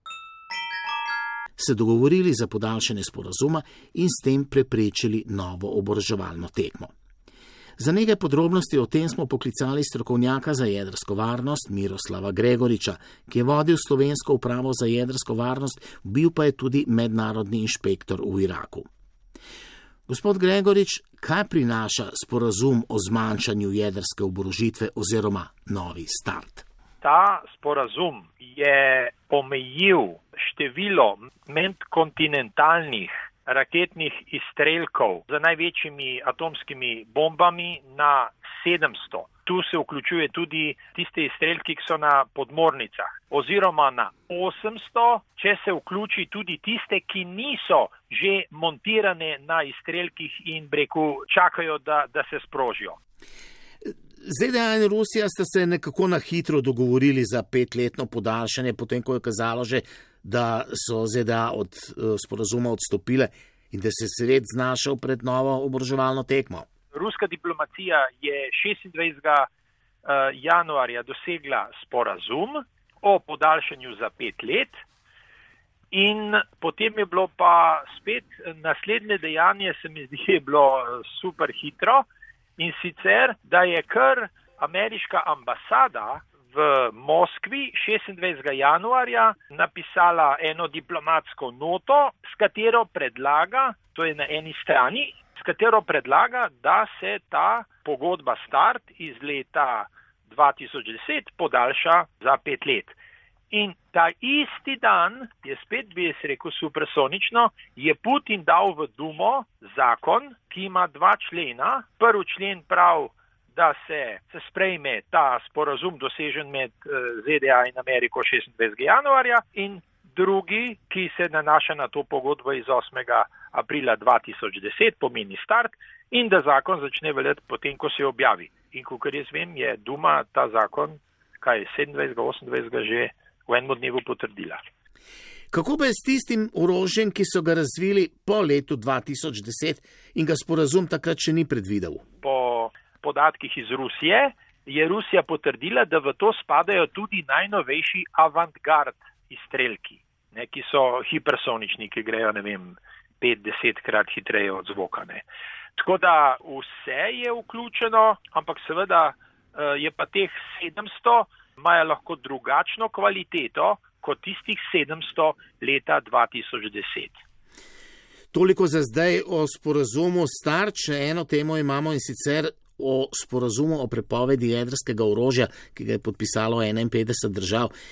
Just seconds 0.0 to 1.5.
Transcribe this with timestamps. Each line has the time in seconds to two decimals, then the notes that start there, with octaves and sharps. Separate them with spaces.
0.06 E6 E7
0.50 A#5 B6 D7 D#7 G7
0.71 G#6 A#6
0.84 A5 A#5 D6
1.06 F6 G#6 C7